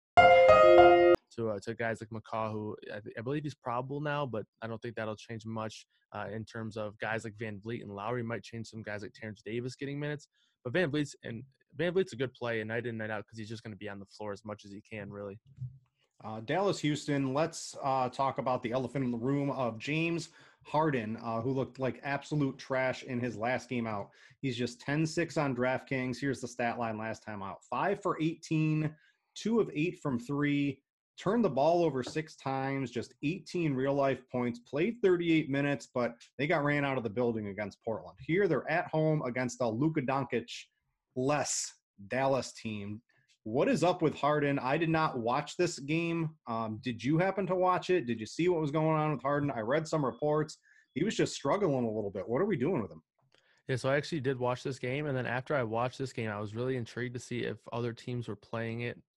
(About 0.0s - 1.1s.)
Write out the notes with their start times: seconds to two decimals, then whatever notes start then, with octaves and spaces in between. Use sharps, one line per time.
0.17 C5 F5
0.48 D#5
0.63 F4
0.78 F5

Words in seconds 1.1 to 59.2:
to uh, to guys like McCaw, who I, I, believe he's probable now, but I don't think that'll change much uh, in terms of guys like Van Vleet and Lowry might change some guys like Terence Davis getting minutes. But Van Vleet's and Van Vleet's a good play and night in night out because he's just going to be on the floor as much as he can, really. Uh, Dallas Houston. Let's uh, talk about the elephant in the room of James Harden, uh, who looked like absolute trash in his last game out. He's just 10 6 on DraftKings. Here's the stat line last time out 5 for 18, two of eight from three, turned the ball over six times, just 18 real life points, played 38 minutes, but they got ran out of the building against Portland. Here they're at home against a Luka Doncic less Dallas team. What is up with Harden? I did not watch this game. Um, did you happen to watch it? Did you see what was going on with Harden? I read some reports. He was just struggling a little bit. What are we doing with him? Yeah, so I actually did watch this game, and then after I watched this game, I was really intrigued to see if other teams were playing it